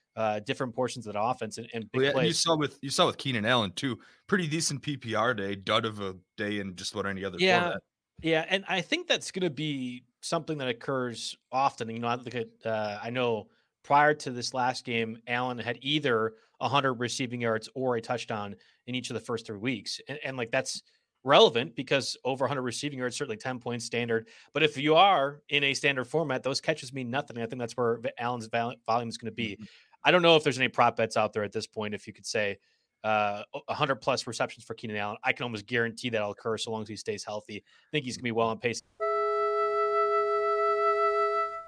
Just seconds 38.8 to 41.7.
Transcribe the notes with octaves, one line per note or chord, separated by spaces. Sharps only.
G#4 E5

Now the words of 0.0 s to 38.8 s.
uh, different portions of the offense and, and, well, yeah, and you saw with you saw with Keenan Allen too, pretty decent PPR day, dud of a day in just about any other yeah. Format. Yeah, and I think that's going to be something that occurs often. You know, I look at uh, I know prior to this last game, Allen had either 100 receiving yards or a touchdown in each of the first three weeks, and, and like that's relevant because over 100 receiving yards certainly 10 points standard. But if you are in a standard format, those catches mean nothing. I think that's where Allen's volume is going to be. Mm-hmm. I don't know if there's any prop bets out there at this point. If you could say uh, 100 plus receptions for Keenan Allen. I can almost guarantee that'll occur so long as he stays healthy. I think he's going to be well on pace.